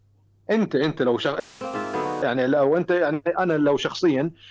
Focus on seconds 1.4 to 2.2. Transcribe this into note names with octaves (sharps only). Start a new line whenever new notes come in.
A#3 C4
G#2 F4 E5
D3 F#3 B3 D#4
F#4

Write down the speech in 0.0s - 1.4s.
انت أنت لو شغ...